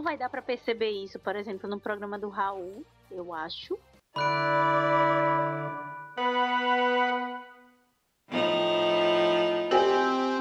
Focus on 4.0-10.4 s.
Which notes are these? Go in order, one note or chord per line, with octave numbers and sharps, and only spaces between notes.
D3 E4 D5 B5 F#6 D7
B3 B4 F#5
A2 F3 D#4
C4 G4 G#5 F#7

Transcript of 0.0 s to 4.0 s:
vai dar para perceber isso, por exemplo, no programa do Raul, eu acho,